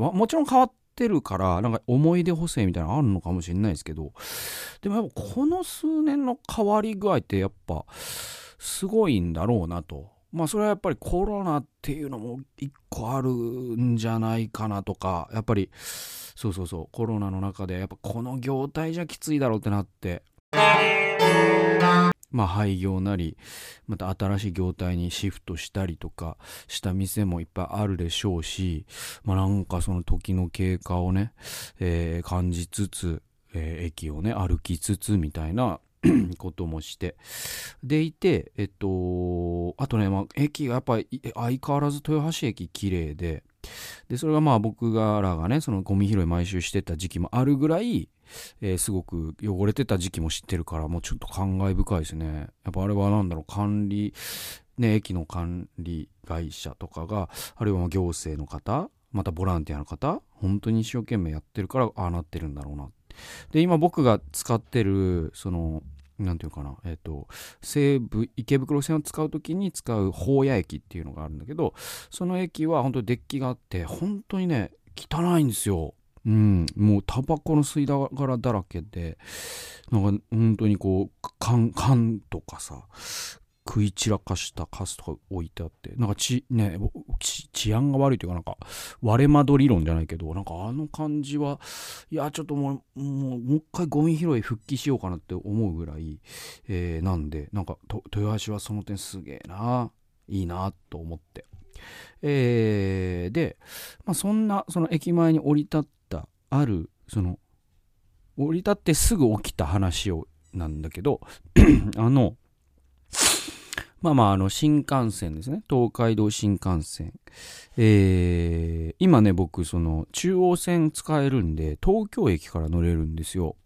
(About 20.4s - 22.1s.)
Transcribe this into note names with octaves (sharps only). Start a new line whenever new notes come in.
D3 G#3
G3
E2 F#3 A4
F3